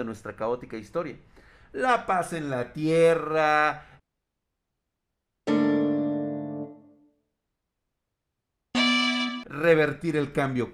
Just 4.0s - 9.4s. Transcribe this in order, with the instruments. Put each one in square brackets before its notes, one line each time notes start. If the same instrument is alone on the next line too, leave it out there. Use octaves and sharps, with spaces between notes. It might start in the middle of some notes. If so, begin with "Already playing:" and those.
[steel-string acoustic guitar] G#2 D3 A3 A#3 D4
[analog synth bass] B3 [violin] E4 D5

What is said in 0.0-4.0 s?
nuestra caótica historia. La paz en la Tierra,